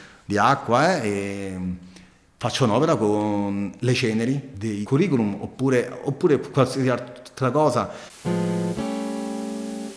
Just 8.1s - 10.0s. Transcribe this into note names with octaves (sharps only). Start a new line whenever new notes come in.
A2 F3 G#3 B3
G3 A3 C#4 G4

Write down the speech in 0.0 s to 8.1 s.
di acqua eh, e faccio un'opera con le ceneri dei curriculum oppure, oppure qualsiasi altra cosa.